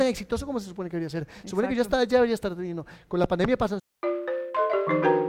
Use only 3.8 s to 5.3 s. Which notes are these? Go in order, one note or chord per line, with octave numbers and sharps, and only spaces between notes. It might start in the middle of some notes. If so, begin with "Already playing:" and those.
F4 D5
C5
A4 D#5 C6
G4 D5 E5
D#3 F3 D#4 C5
D4 F#4 A#4 B4 G5 A#5